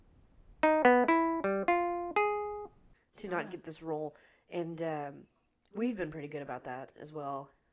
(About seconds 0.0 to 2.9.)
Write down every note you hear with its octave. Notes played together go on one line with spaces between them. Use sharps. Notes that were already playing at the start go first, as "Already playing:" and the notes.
D#4
B3
E4
G3
F4
G#4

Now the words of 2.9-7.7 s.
to not get this role and um, we've been pretty good about that as well